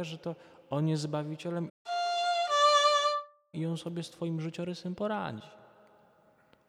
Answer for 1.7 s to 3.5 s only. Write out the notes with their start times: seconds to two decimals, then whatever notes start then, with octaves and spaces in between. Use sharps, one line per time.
1.88 F5
2.50 D5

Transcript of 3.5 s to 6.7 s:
i On sobie z Twoim życiorysem poradzi.